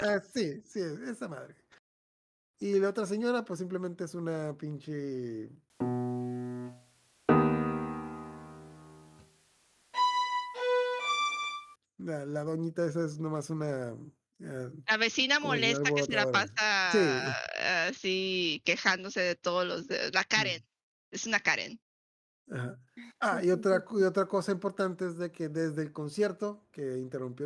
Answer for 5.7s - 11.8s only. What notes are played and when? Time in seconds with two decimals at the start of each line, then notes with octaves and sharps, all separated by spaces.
5.80 B2
7.29 D#2 D#3 B3 G4
9.96 B5
10.57 B4
11.06 D6